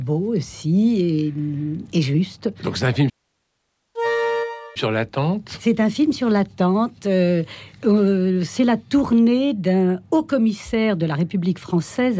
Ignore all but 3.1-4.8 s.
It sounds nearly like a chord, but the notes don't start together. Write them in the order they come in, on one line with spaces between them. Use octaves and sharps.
A#4 A#5 D5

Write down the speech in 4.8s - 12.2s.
sur l'attente? C'est un film sur l'attente. euh, euh, c'est la tournée d'un haut commissaire de la République française